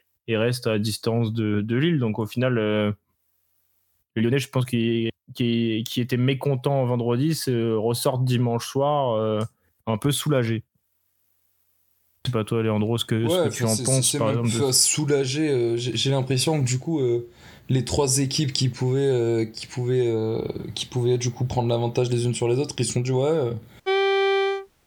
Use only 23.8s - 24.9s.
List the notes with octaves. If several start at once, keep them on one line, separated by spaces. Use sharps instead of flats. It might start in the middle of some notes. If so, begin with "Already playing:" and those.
G4